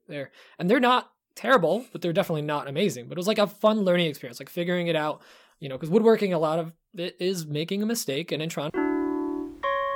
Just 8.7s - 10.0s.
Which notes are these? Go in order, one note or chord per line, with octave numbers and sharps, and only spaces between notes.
D4 E4 F#4
C#5 C6 C#6 A#6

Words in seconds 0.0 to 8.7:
there, and they're not terrible, but they're definitely not amazing. But it was like a fun learning experience, like figuring it out. You know, because woodworking, a lot of it is making a mistake and then trying